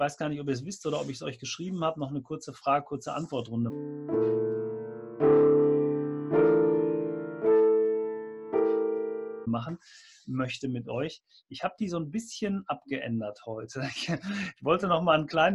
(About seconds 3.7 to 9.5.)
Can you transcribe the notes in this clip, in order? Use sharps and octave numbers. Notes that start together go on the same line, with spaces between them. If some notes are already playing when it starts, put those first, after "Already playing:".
Already playing: D3 C4
A#2 A3 E4
D3 A3 C4 E4 G4
E3 A3 D4 F4 A#4
A3 E4 A4
A3 E4 G4 A#4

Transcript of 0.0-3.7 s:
weiß gar nicht, ob ihr es wisst oder ob ich es euch geschrieben habe, noch eine kurze Frage, kurze Antwortrunde